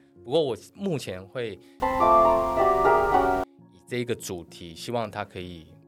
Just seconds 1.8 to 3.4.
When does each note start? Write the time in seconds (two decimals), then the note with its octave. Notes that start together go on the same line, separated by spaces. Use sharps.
1.82 C4 A5 B5 C6
2.00 A3 F4 D6
2.25 A#5
2.57 F#4 G4 D5 E5
2.84 G4 G#4 A#4 E5
3.12 C#4 F#4 F#5 G5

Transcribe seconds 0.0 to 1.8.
不过我目前会